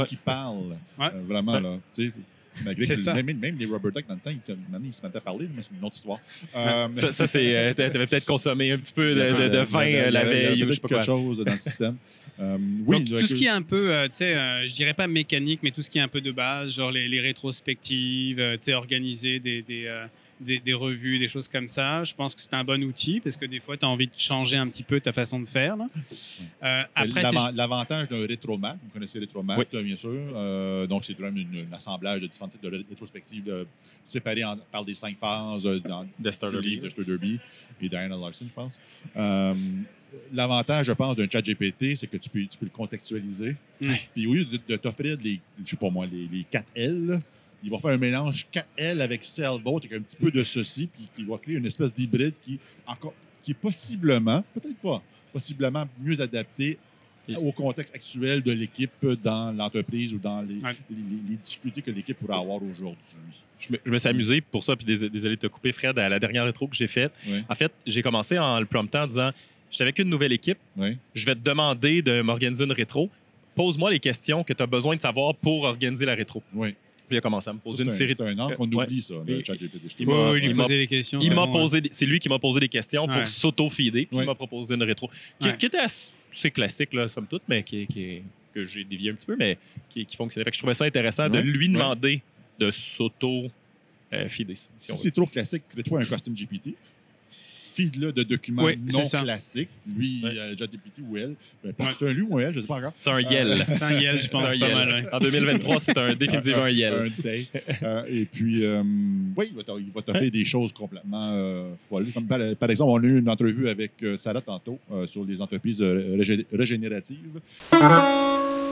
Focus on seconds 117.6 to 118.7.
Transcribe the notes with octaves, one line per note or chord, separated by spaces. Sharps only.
E4
D3
E3
C#4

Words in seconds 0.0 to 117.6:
qui parle. Ouais. Euh, vraiment, Ouais. là. Tu sais, malgré C'est que ça. Même, même les rubber ducks, dans le temps, ils, te- maintenant, ils se mettaient à parler, mais c'est une autre histoire. Euh, Ça, ça, c'est. euh, T'avais peut-être consommé un petit peu de, de- vin la veille ou je sais pas quelque quoi. chose dans le système. Euh, oui, Donc, tout ce qui est un peu, euh, tu sais, euh, je dirais pas mécanique, mais tout ce qui est un peu de base, genre les, les rétrospectives, euh, tu sais, organiser des, des, euh, des, des revues, des choses comme ça, je pense que c'est un bon outil parce que des fois, tu as envie de changer un petit peu ta façon de faire. là. Euh, après, L'avantage d'un rétromat, vous connaissez rétromat, Oui. bien sûr. Euh, donc, c'est une- un assemblage de différents types de ré- rétrospectives euh, séparés en- par des cinq phases euh, dans De Star sur le Derby. livre de Stuart Derby et Diana Larson, je pense. Euh, L'avantage, je pense, d'un chat GPT, c'est que tu peux, tu peux le contextualiser. Ouais. Puis au lieu de, de t'offrir les, je sais pas moi, les, les 4 L, là, il va faire un mélange 4 L avec Sailboat avec un petit peu de ceci, puis qui va créer une espèce d'hybride qui, encore, qui est possiblement, peut-être pas, possiblement mieux adapté au contexte actuel de l'équipe dans l'entreprise ou dans les, Ouais. les- les- les difficultés que l'équipe pourrait avoir aujourd'hui. Je me, je me suis amusé pour ça, puis dés- désolé de te couper, Fred, à la dernière rétro que j'ai faite. En fait, j'ai commencé en le promptant en disant Je suis avec une nouvelle équipe, je vais te demander de m'organiser une rétro. Pose-moi les questions que tu as besoin de savoir pour organiser la rétro. oui. Puis il a commencé à me poser une un, série c'est un angle qu'on Ouais. oublie, ça, le chat GPT. il m'a- Oui, lui il m'a- poser les questions. Il c'est m'a bon, posé, des- c'est lui qui m'a posé des questions Ouais. pour s'auto-feeder, puis Ouais. il m'a proposé une rétro. Qui, Ouais. qui était assez classique, là, somme toute, mais qui, qui- que j'ai dévié un petit peu, mais qui, qui fonctionnait. Fait que je trouvais ça intéressant de lui Ouais. demander de s'auto-feeder. si Si c'est trop classique, crée-toi un custom GPT. Feed-le de documents Oui, non classiques. Lui, Ouais. euh, ChatGPT ou elle. Ouais. C'est un lui ou un elle, je ne sais pas encore. C'est un Yel. C'est un Yel, je pense, pas Yel. mal. En 2023, c'est un définitivement un Yel. Un day. Euh, et puis, euh, oui, il va va t'offrir des choses complètement euh, folles. Comme par, par exemple, on a eu une entrevue avec euh, Sarah tantôt euh, sur les entreprises euh, régé- régénératives.